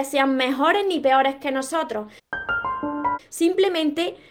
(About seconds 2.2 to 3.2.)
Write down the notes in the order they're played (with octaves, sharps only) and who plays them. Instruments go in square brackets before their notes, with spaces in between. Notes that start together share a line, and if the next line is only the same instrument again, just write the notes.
[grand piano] G6
F6
C6
D4
B5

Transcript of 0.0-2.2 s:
sean mejores ni peores que nosotros.